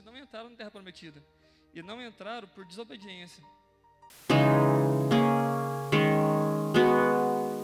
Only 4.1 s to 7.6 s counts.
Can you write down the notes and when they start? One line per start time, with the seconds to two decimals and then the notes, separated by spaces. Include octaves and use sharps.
4.30 C#3 E3 G#3 D#4
5.11 A#3 C#4 G#4
5.92 D#3 G#3 C#4
6.74 G#3 B3 F#4